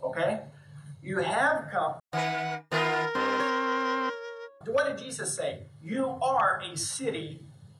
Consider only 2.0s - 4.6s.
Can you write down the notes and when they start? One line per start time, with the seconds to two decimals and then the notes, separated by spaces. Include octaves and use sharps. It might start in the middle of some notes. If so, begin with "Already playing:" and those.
2.13 D#3 B4 F#5
2.71 D#3 B3 F4 A#4
3.15 G2 C4
3.40 C#5